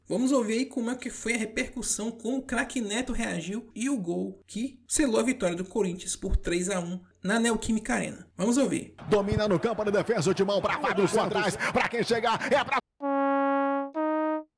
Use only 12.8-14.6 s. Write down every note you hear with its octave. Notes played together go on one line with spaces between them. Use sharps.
C#4
D#4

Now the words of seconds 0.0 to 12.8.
Vamos ouvir aí como é que foi a repercussão, como o craque Neto reagiu e o gol que selou a vitória do Corinthians por 3 a 1 na Neoquímica Arena. Vamos ouvir. Domina no campo de defesa o timão para Fábio atrás, para quem chegar é para